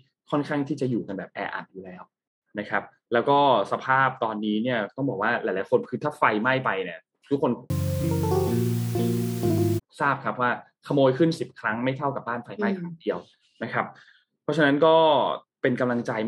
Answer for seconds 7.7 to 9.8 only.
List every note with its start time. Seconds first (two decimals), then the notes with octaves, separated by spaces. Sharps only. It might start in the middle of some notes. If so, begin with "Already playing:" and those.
Already playing: F#2 C#3 E3 C5
8.00 F#2 C#3 E3
8.11 A#4
8.23 A4
8.31 F#4
8.35 G4
8.47 A#2 F3 A#3 F#4
8.95 A#2 F3 A#3 F4
9.43 G#2 D#3 G3 A#3 F4
9.50 E4
9.58 F4